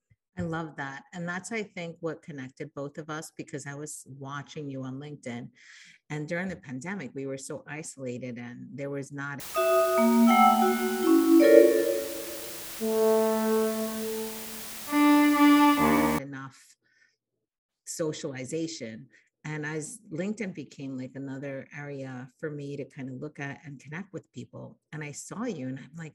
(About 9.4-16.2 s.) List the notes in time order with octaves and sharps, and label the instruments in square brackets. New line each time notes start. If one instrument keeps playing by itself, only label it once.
[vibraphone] F#4 E5 D#6
A#3
A3 F#5 G5 E6
F#4
C#4 E4
F4 A4 A#4 C#5 D5
[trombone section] A3
[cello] D4
D4
D#2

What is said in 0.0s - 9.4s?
I love that. And that's, I think, what connected both of us because I was watching you on LinkedIn. And during the pandemic, we were so isolated and there was not